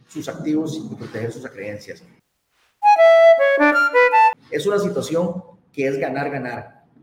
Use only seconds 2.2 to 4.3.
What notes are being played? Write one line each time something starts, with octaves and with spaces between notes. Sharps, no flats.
G#5
E5
C#5
D4
F6
B4
A5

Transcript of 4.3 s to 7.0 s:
Es una situación que es ganar, ganar,